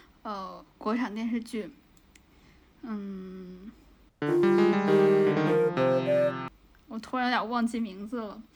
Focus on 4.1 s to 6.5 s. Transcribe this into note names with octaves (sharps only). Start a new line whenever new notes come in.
D3
D#3 F4
G3
G#3
G3
D#3 G4
D3
D#3
F3 A#4
C3 C5
D5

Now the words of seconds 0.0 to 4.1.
呃国产电视剧。嗯，